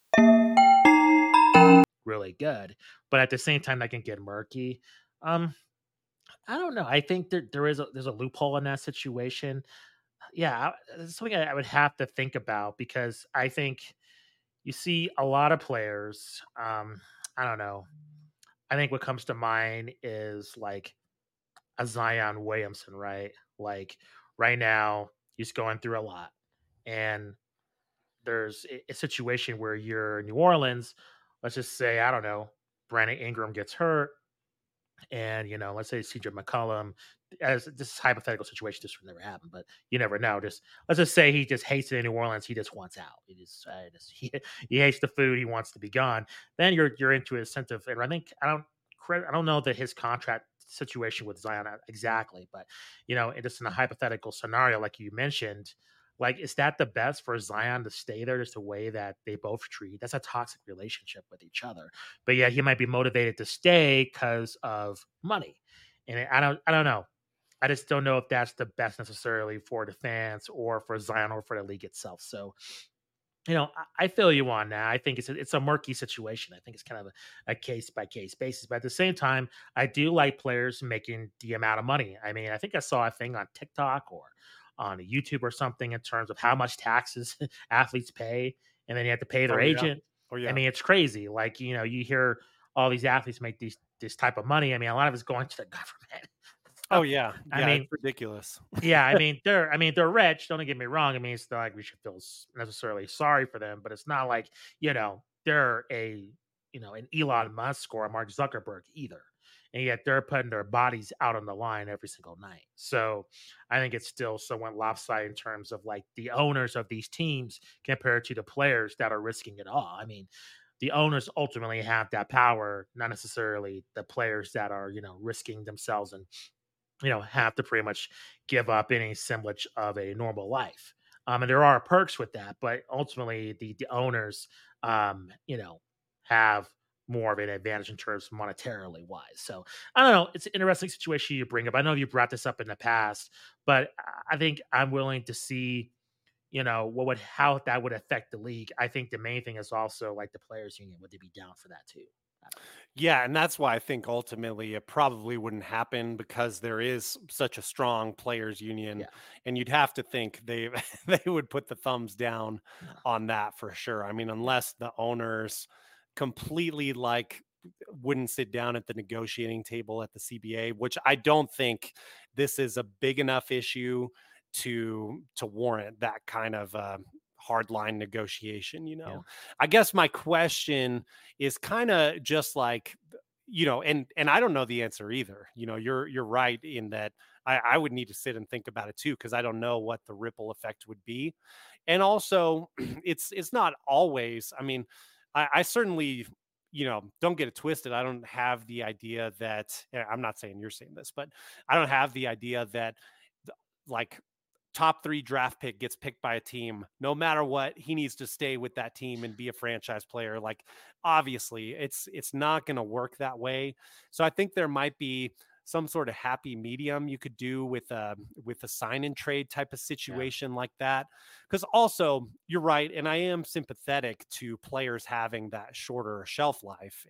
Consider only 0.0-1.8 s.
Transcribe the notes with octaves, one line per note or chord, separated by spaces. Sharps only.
A#3 E5
G5
D#4 A#5 C7
A#5 B5
F3 C#4 A#4 G5 B5 E7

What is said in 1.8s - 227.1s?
really good. But at the same time, that can get murky. Um, I don't know. I think that there is a, there's a loophole in that situation. Yeah, it's something I, would have to think about because I think you see a lot of players. Um, I don't know. I think what comes to mind is like a Zion Williamson, right? Like right now, he's going through a lot. And there's a, a situation where you're New Orleans, let's just say, I don't know, Brandon Ingram gets hurt, and you know, let's say CJ McCollum, as this is hypothetical situation, this would never happen, but you never know. Just let's just say he just hates it in New Orleans. He just wants out. He just, uh, just he, he hates the food. He wants to be gone. Then you're you're into a incentive, and I think I don't I don't know that his contract situation with Zion uh, exactly, but you know, just in a hypothetical scenario, like you mentioned, like, is that the best for Zion to stay there just the way that they both treat? That's a toxic relationship with each other. But yeah, he might be motivated to stay because of money. And I don't I don't know. I just don't know if that's the best necessarily for the fans or for Zion or for the league itself. So you know, I, I feel you on that. I think it's a, it's a murky situation. I think it's kind of a, a case by case basis. But at the same time, I do like players making the amount of money. I mean, I think I saw a thing on TikTok or on YouTube or something in terms of how much taxes athletes pay, and then you have to pay their oh, agent. Oh, yeah. Oh, yeah. I mean, it's crazy. Like you know, you hear all these athletes make these this type of money. I mean, a lot of it's going to the government. Oh yeah, I yeah, mean, ridiculous. yeah, I mean, they're I mean they're rich. Don't get me wrong. I mean, it's not like we should feel necessarily sorry for them, but it's not like you know they're a you know an Elon Musk or a Mark Zuckerberg either, and yet they're putting their bodies out on the line every single night. So I think it's still somewhat lopsided in terms of like the owners of these teams compared to the players that are risking it all. I mean, the owners ultimately have that power, not necessarily the players that are, you know, risking themselves and you know, have to pretty much give up any semblance of a normal life. Um, and there are perks with that, but ultimately the, the owners, um, you know, have more of an advantage in terms monetarily wise. So I don't know. It's an interesting situation you bring up. I know you brought this up in the past, but I think I'm willing to see, you know, what would how that would affect the league. I think the main thing is also like the players union. Would they be down for that too? Yeah, and that's why I think ultimately it probably wouldn't happen because there is such a strong players union, yeah. and you'd have to think they they would put the thumbs down yeah. on that for sure. I mean, unless the owners completely like wouldn't sit down at the negotiating table at the CBA, which I don't think this is a big enough issue to to warrant that kind of uh, hardline negotiation you know? Yeah. i guess my question is kind of just like you know and and i don't know the answer either you know? You're you're right in that i i would need to sit and think about it too because i don't know what the ripple effect would be. And also it's it's not always i mean i i certainly you know, don't get it twisted. I don't have the idea that I'm not saying you're saying this, but I don't have the idea that like top three draft pick gets picked by a team, no matter what, he needs to stay with that team and be a franchise player. Like obviously, it's it's not going to work that way. So I think there might be some sort of happy medium you could do with a with a sign and trade type of situation yeah. like that because also you're right and i am sympathetic to players having that shorter shelf life